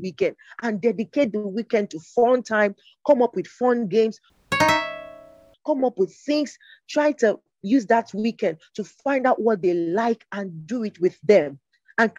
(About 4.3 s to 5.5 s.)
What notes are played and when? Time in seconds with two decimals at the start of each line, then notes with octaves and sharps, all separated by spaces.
4.52 C#5
4.60 D#4
4.68 E5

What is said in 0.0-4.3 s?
weekend and dedicate the weekend to fun time, come up with fun games,